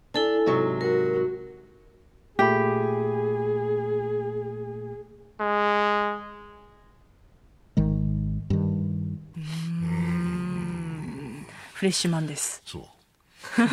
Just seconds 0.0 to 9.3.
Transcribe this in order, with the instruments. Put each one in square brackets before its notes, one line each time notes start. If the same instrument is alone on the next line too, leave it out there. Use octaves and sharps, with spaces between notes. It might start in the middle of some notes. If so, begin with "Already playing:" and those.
[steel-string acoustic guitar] D4 [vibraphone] E4 A4 G#5
[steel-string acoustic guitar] G#2 C3 F#3
[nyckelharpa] F#4 [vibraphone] A#4
[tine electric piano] A#2 A3 B5 [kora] G4 [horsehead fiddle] G#4
[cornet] G#3
[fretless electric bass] G#1 D#3 G#3
G2 D#3